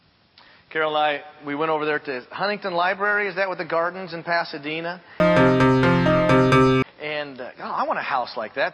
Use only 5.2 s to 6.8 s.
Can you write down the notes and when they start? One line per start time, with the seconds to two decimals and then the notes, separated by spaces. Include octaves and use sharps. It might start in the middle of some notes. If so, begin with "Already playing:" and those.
Already playing: F3 D#4
5.36 C3
5.60 C3
5.83 F3
6.06 D#4
6.29 C3
6.52 C3